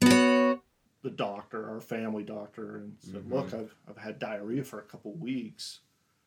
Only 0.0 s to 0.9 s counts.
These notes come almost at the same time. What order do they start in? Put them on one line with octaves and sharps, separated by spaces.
B3 F#4 C#5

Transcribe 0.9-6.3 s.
the doctor, our family doctor, and said, Mhm. Look, I've, I've had diarrhea for a couple weeks.